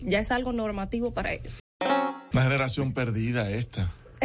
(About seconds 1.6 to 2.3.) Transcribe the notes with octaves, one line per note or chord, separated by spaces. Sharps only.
F#3 C4 C#4